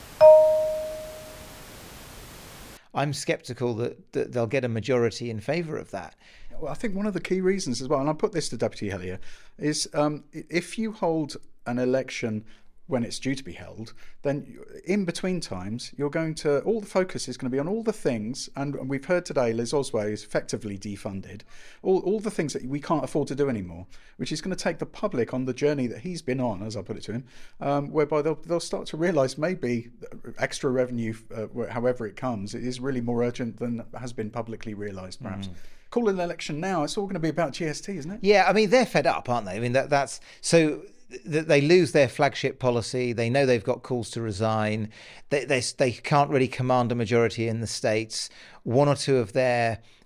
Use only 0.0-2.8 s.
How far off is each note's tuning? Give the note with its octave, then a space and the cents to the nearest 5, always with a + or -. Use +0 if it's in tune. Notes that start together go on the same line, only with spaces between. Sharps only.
D#5 +0 A#5 +0